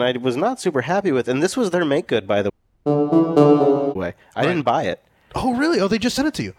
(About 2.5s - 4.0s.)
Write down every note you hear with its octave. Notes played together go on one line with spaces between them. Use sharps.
D3
E3
D3
C#3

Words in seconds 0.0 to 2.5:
one I was not super happy with, and this was their make good, by the